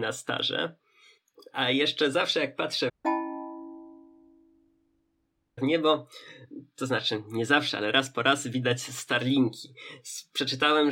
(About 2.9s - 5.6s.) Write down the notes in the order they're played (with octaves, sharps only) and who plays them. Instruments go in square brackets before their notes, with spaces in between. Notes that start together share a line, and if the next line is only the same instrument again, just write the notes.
[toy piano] C#4 E4 D#5 G5 A5 B5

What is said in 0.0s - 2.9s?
na staże. A jeszcze zawsze jak patrzę